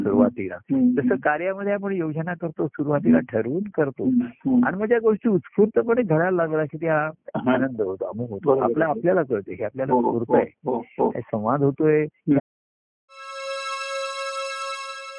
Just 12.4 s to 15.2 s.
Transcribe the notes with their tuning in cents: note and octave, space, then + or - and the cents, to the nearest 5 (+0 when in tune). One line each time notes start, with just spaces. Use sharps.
C#5 -30 E6 +0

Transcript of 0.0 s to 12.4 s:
सुरुवातीला. जसं कार्यामध्ये आपण योजना करतो सुरुवातीला ठरवून करतो. आणि मग त्या गोष्टी उत्स्फूर्तपणे घडायला लागला की त्या हा. आनंद होतो अमुक होतो. आपल्या आपल्याला कळते हे आपल्याला हो, स्फूर्त आहे हो, हो, हे संवाद होतोय हे.